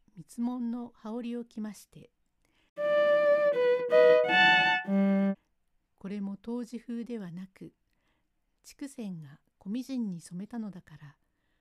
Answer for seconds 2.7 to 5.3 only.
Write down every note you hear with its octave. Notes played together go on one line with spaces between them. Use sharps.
D5
B4
B4 D#5
F#5 A5
G3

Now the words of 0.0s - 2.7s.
三門の羽織を着まして